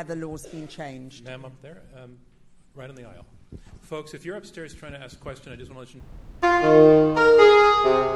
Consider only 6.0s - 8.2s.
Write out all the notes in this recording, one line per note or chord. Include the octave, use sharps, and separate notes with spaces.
F4
D#3
A#4
G#4
C3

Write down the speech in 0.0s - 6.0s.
the law's been changed. Ma'am, up there, um, right on the aisle. Folks, if you're upstairs trying to ask a question, I just want to let you